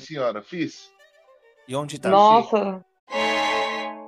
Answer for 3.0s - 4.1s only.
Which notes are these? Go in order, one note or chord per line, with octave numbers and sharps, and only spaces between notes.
A3 D#4 C#5 G#5 C6 B6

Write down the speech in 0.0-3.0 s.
senhora, fiz. E onde tá? Nossa,